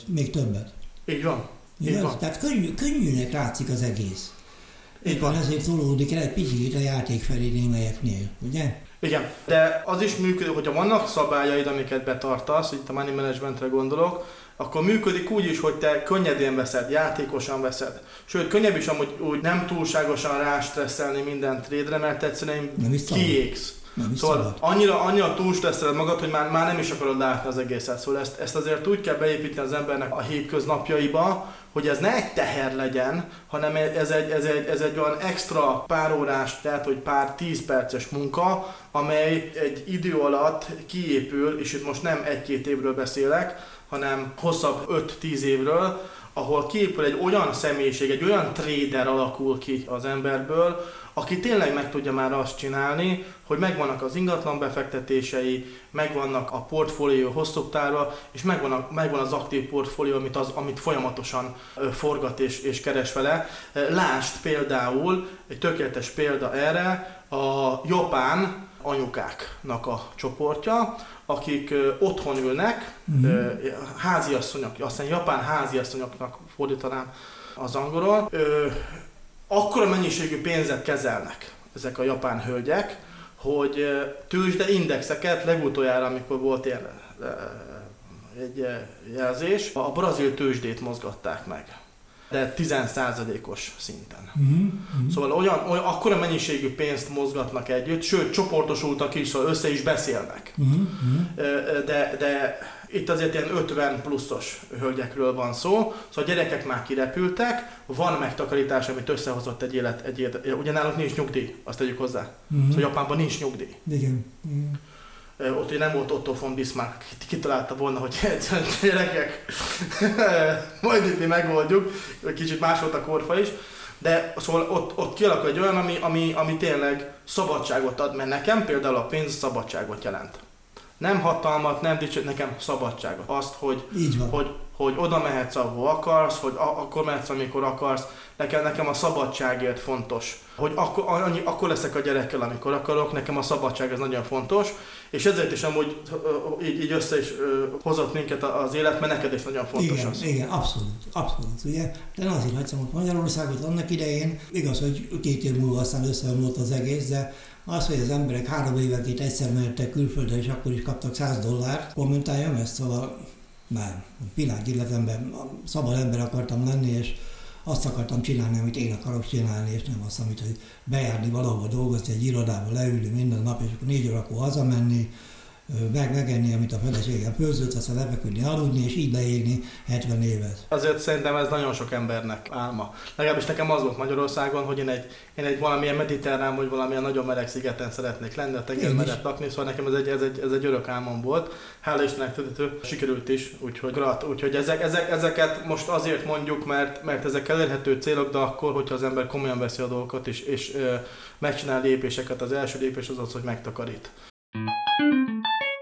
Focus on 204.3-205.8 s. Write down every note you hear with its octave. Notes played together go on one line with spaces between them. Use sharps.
A2
G#5
G#5
D4
C4
A3
A5
C#5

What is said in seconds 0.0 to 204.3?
még többet. Így van. Így van. Tehát könnyű, könnyűnek látszik az egész. Éppen ezért tolódik el egy picit a játék felé némelyeknél, ugye? Igen, de az is működik, hogyha vannak szabályaid, amiket betartasz, itt a money managementre gondolok, akkor működik úgy is, hogy te könnyedén veszed, játékosan veszed. Sőt, könnyebb is amúgy úgy nem túlságosan rástresszelni minden trédre, mert egyszerűen kiégsz. Nem szóval szabad. annyira, annyira túlstresszeled magad, hogy már, már nem is akarod látni az egészet. Szóval ezt, ezt azért úgy kell beépíteni az embernek a hétköznapjaiba, hogy ez ne egy teher legyen, hanem ez egy, ez egy, ez egy olyan extra pár órás, tehát hogy pár tíz perces munka, amely egy idő alatt kiépül, és itt most nem egy-két évről beszélek, hanem hosszabb 5-10 évről, ahol kiépül egy olyan személyiség, egy olyan trader alakul ki az emberből, aki tényleg meg tudja már azt csinálni, hogy megvannak az ingatlan befektetései, megvannak a portfólió hosszú távra, és megvan, megvan az aktív portfólió, amit, az, amit folyamatosan forgat és, és keres vele. Lást például, egy tökéletes példa erre, a japán anyukáknak a csoportja, akik otthon ülnek, uh-huh. háziasszonyok, aztán japán háziasszonyoknak fordítanám az angolról, akkora mennyiségű pénzet kezelnek ezek a japán hölgyek, hogy tőzsde indexeket legutoljára, amikor volt ilyen egy jelzés, a brazil tőzsdét mozgatták meg de 10%-os szinten. Uh-huh. Szóval olyan, olyan akkora mennyiségű pénzt mozgatnak együtt, sőt csoportosultak is, szóval össze is beszélnek. Uh-huh. De, de itt azért ilyen 50 pluszos hölgyekről van szó, szóval a gyerekek már kirepültek, van megtakarítás, amit összehozott egy élet, egy élet. ugye náluk nincs nyugdíj, azt tegyük hozzá. Uh-huh. Szóval Japánban nincs nyugdíj. Igen. Igen. ott hogy nem volt Otto von Bismarck, kitalálta volna, hogy gyerekek, majd itt mi megoldjuk, kicsit más volt a korfa is, de szóval ott, ott kialakul egy olyan, ami, ami, ami tényleg szabadságot ad, mert nekem például a pénz szabadságot jelent. Nem hatalmat, nem dicsőt, nekem szabadságot. Azt, hogy, hogy, hogy oda mehetsz, ahol akarsz, hogy a, akkor mehetsz, amikor akarsz, nekem, nekem a szabadságért fontos. Hogy akkor, annyi, akkor leszek a gyerekkel, amikor akarok, nekem a szabadság ez nagyon fontos, és ezért is amúgy így, így össze is hozott minket az élet, mert neked is nagyon fontos igen, az. Igen, abszolút, abszolút, ugye. De azért hagytam ott Magyarországot annak idején, igaz, hogy két év múlva aztán összeomlott az egész, de az, hogy az emberek három évenként egyszer mehettek külföldre, és akkor is kaptak 100 dollárt, kommentáljam ezt, szóval már világéletemben szabad ember akartam lenni, és azt akartam csinálni, amit én akarok csinálni, és nem azt, amit hogy bejárni valahova dolgozni, egy irodába leülni minden nap, és akkor négy órakor hazamenni, meg megenni, amit a feleségem főzött, aztán lefeküdni, aludni, és így leégni 70 évet. Azért szerintem ez nagyon sok embernek álma. Legalábbis nekem az volt Magyarországon, hogy én egy, én egy valamilyen mediterrán, vagy valamilyen nagyon meleg szigeten szeretnék lenni, a tenger mellett lakni, szóval nekem ez egy, ez egy, ez egy örök álmom volt. Hála Istennek tudható, sikerült is, úgyhogy grat, úgyhogy ezek, ezek, ezeket most azért mondjuk, mert, mert ezek elérhető célok, de akkor, hogyha az ember komolyan veszi a dolgokat, és, és ö, megcsinál lépéseket, az első lépés az az, hogy megtakarít